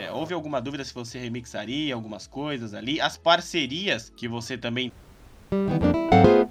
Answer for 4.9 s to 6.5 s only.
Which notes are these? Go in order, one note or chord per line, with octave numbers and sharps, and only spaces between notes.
G3
D#3 E3 B3
F2 A#3 D4
E4
G#2 F#3 C4 A4 F5 F#5
A3 B3 F4 G#4 C5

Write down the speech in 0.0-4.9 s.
É, houve alguma dúvida se você remixaria algumas coisas ali, as parcerias que você também